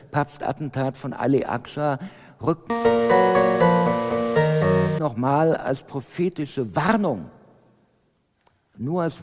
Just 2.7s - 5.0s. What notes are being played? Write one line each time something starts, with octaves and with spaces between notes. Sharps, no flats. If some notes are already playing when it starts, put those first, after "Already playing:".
Already playing: A#3
A#2 A#4
F#3 B4
A#2 C#5
F3 B4
A#2
A#2
D#3 A#4
F#2